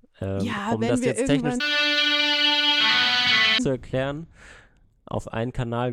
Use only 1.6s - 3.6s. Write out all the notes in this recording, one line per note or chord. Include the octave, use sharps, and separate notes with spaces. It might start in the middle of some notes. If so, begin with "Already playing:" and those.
Already playing: D4
A3
B3
B3
A3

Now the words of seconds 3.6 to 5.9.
zu erklären. Auf einen Kanal